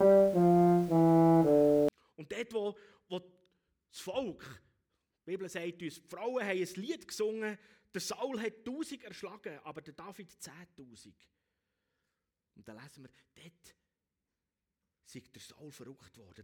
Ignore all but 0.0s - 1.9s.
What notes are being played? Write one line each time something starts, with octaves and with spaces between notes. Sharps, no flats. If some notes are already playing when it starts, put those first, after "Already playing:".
Already playing: G3
F3
E3
D3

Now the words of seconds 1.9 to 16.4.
Und dort, wo, wo das Volk, die Bibel sagt uns, die Frauen haben ein Lied gesungen, der Saul hat tausend erschlagen, aber der David zehntausend. Und dann lesen wir, dort sei der Saul verrückt worden.